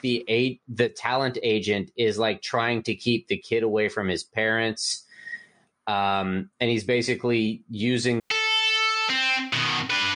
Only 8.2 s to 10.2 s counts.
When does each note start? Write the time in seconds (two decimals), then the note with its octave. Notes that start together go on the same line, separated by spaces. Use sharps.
8.31 A4
9.10 C4
9.53 B2 D#3
9.90 D4 B4